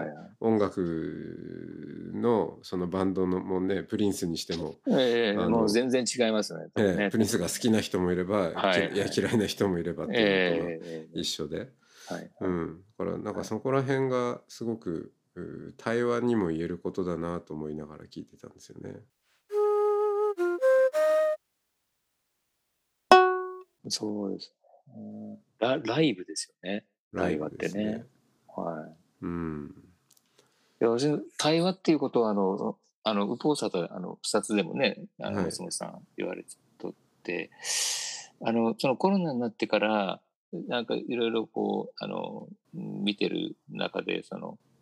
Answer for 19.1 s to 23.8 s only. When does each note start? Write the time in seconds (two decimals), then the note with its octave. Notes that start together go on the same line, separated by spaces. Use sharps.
19.51 G#4
20.38 F4
20.61 C5
20.93 D#5
23.11 F#4